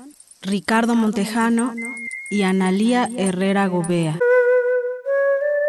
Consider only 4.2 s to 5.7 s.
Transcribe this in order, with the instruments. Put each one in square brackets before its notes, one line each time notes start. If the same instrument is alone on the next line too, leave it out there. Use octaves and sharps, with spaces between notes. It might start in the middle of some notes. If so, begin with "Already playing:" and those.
Already playing: [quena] B4
C#5
D5